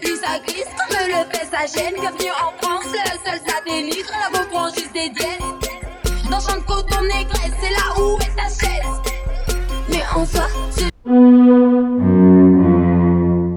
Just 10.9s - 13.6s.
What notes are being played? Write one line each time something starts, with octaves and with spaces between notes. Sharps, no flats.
B3
F#2
F2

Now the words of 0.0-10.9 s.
dis, ça glisse, quand je le fais, ça gêne. Bienvenue en France, le seul ça dénigre, la go prend juste des dièses. Dans champ de coton négresse, c'est là où est ta chaise. En soi, si